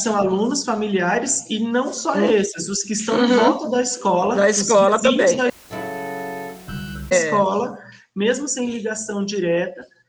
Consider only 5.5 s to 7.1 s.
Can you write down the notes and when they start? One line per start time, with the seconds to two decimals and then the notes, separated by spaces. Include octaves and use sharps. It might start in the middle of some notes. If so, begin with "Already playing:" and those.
5.71 C#3 F#3 E4 A4
6.68 C2 D3 E6 F#6 G6